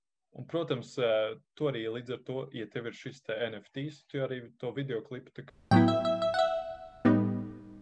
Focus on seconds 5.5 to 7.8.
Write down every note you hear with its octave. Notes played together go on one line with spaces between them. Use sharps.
A2 F#3 B3 E4 G5
E5
E5
E5
F#5
E5
A2 G3 B3 D#4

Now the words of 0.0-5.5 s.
Un, protams, to arī līdz ar to, ja tev ir šis NFTs, tu arī to video klipu